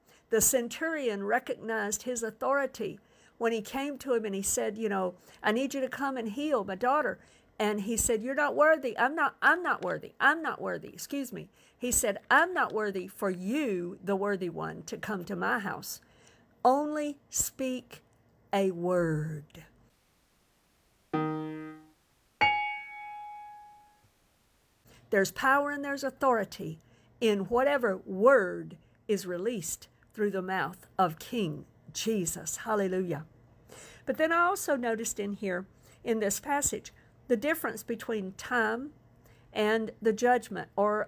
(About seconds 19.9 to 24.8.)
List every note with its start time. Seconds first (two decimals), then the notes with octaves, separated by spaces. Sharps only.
21.14 D#3
22.41 G#5 C#7 F7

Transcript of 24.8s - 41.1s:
There's power and there's authority in whatever word is released through the mouth of King Jesus. Hallelujah. But then I also noticed in here, in this passage, the difference between time and the judgment or